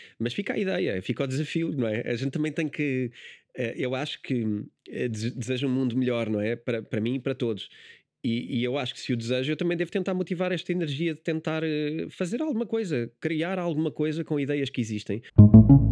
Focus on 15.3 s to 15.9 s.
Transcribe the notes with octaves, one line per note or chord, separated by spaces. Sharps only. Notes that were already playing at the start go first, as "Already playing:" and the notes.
G#2 G#3
A1 A2 A3
C#3 C#4